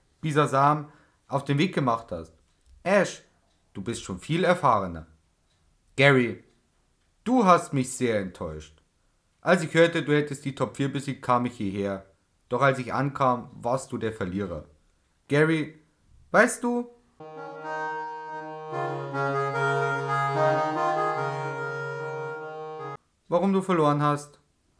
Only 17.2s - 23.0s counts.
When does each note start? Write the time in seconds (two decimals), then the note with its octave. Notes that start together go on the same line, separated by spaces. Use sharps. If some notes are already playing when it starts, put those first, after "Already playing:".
Already playing: D#3
17.36 C#4
17.51 D#3
17.64 D#4
17.91 D#3
18.32 D#3
18.72 C#3 F4
19.13 C#3 C#4
19.34 G#4
19.53 C#3 A#4
19.81 A#4
19.95 C#3
20.08 G#4
20.35 D#3 D#4
20.56 D#4
20.76 D#3 F4
20.96 G#4
21.16 C#3 A#4
21.57 C#3
21.98 D#3
22.39 D#3
22.79 C#3 G#4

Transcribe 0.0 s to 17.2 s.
Bisasam auf den Weg gemacht hast. Ash, du bist schon viel erfahrener. Gary, du hast mich sehr enttäuscht. Als ich hörte, du hättest die Top 4 besiegt, kam ich hierher. Doch als ich ankam, warst du der Verlierer. Gary, weißt du,